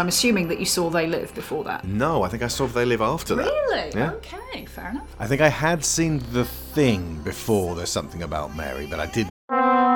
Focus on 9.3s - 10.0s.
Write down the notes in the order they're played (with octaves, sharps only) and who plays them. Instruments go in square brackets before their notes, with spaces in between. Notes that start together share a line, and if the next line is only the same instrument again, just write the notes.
[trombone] B3 [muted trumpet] C4